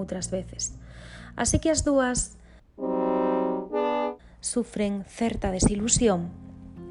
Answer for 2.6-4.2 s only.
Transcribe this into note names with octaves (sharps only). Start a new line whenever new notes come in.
F#3 G3 C4 D#4
B3 D4 G#4